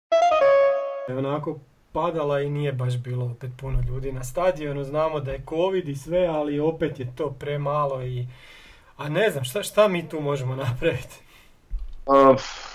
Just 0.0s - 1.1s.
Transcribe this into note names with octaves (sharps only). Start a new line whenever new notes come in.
E5
F5
D#5
C#5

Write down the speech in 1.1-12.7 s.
je onako padala i nije baš bilo opet puno ljudi na stadionu, znamo da je covid i sve, ali opet je to premalo i a ne znam, šta, šta mi tu možemo napraviti? Uh,